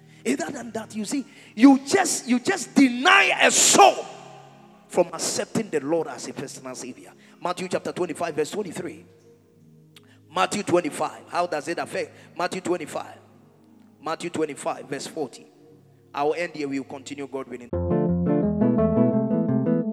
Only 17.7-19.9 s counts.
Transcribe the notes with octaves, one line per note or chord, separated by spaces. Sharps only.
F2 F3
D3 A3 D4 F4
F2
D3 A3 D4 F4
E2 G#3
B2 A3 B3 E4
E2 A3
B2 B3 E4
C3
E3 B3
C3
E3 B3